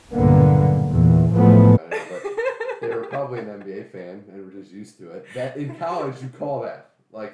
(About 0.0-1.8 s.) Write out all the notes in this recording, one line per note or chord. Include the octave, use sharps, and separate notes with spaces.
B1 G2 A#2 D3 A#3 B3
E2 A#2 E3
A2 E3 F3 G#3 A3 B3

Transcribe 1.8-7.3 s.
on it, but they were probably an NBA fan and were just used to it. That in college, you call that like